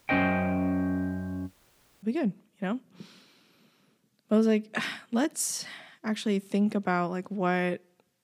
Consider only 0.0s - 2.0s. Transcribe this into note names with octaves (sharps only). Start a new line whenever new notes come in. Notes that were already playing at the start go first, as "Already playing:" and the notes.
F#2 A3 C#4 C5 D#5 G5